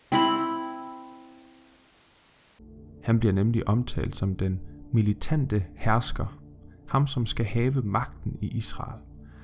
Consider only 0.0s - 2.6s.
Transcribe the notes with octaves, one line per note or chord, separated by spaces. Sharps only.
C4 E4 B5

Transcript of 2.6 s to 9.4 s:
Han bliver nemlig omtalt som den militante hersker, ham som skal have magten i Israel.